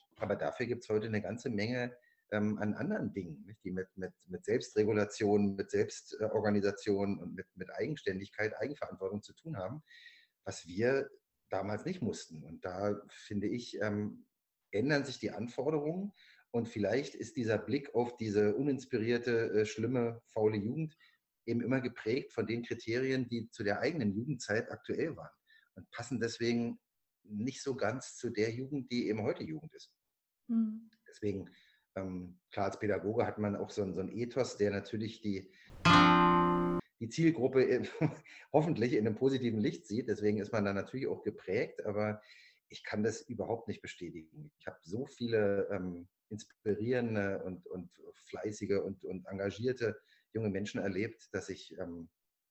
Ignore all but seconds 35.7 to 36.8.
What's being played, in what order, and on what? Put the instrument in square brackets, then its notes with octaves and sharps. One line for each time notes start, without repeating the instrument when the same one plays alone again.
[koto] F3
D4
C4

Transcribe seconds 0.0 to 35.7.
Aber dafür gibt es heute eine ganze Menge ähm, an anderen Dingen, die mit, mit, mit Selbstregulation, mit Selbstorganisation und mit, mit Eigenständigkeit, Eigenverantwortung zu tun haben, was wir damals nicht mussten. Und da finde ich, ähm, ändern sich die Anforderungen und vielleicht ist dieser Blick auf diese uninspirierte, äh, schlimme, faule Jugend eben immer geprägt von den Kriterien, die zu der eigenen Jugendzeit aktuell waren und passen deswegen nicht so ganz zu der Jugend, die eben heute Jugend ist. Mhm. Deswegen, ähm, klar, als Pädagoge hat man auch so, so einen Ethos, der natürlich die,